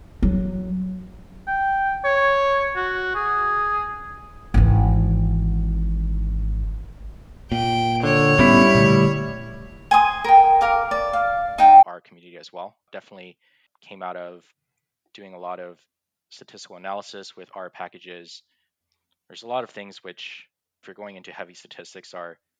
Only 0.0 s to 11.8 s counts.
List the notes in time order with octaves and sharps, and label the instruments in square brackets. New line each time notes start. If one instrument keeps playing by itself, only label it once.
[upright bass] F#3
[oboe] G5
C#5
F#4
G#4
[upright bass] G#1 E3
[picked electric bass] A#2 [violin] G5
[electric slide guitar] D3 [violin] C#5
[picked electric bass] A2 B3 C#4 [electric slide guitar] G3 E4
[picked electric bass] A#2 D3 A3
[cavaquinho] G#5 C6 D#6
A#4 G5
A#4 F5 D6
D5
F5
D#4 G5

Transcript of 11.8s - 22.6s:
R community as well. Definitely came out of doing a lot of statistical analysis with R packages there's a lot of things which, if you're going into heavy statistics, are